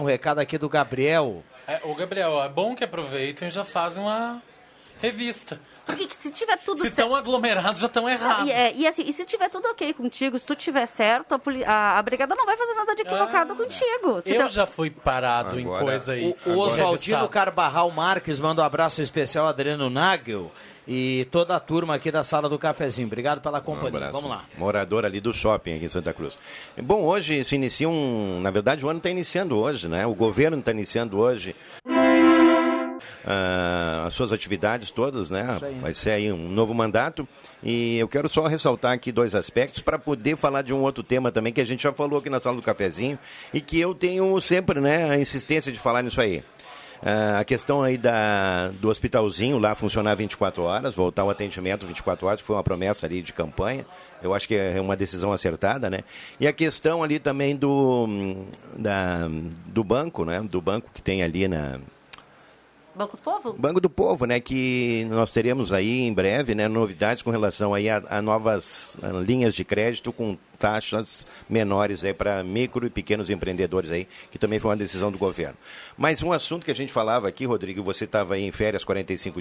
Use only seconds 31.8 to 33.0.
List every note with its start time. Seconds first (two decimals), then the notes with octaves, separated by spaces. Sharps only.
31.92 C4 E4 F4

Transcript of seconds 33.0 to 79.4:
ah, as suas atividades todas, né? Vai ser aí um novo mandato. E eu quero só ressaltar aqui dois aspectos para poder falar de um outro tema também que a gente já falou aqui na sala do cafezinho e que eu tenho sempre, né, a insistência de falar nisso aí. Ah, a questão aí da, do hospitalzinho lá funcionar 24 horas, voltar ao atendimento 24 horas, que foi uma promessa ali de campanha. Eu acho que é uma decisão acertada, né? E a questão ali também do, hum, da, do banco, né? Do banco que tem ali na, Banco do Povo? Banco do Povo, né, que nós teremos aí em breve, né, novidades com relação aí a, a novas linhas de crédito com taxas menores aí para micro e pequenos empreendedores aí, que também foi uma decisão do governo. Mas um assunto que a gente falava aqui, Rodrigo, você estava aí em férias 45